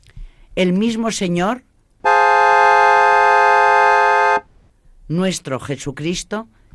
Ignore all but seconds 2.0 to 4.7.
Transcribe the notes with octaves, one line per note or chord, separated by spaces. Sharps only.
G#4 C5 F5 G#5 A5